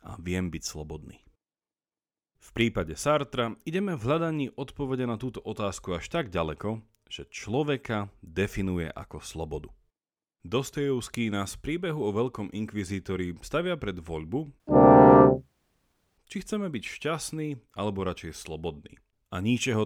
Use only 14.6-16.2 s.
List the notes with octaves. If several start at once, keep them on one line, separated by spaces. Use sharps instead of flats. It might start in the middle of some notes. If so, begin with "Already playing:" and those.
D2 C3 G3 A#3 D4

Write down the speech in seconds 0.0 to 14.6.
a viem byť slobodný. V prípade Sartra ideme v hľadaní odpovede na túto otázku až tak ďaleko, že človeka definuje ako slobodu. Dostojevský nás príbehu o veľkom inkvizítori stavia pred voľbu,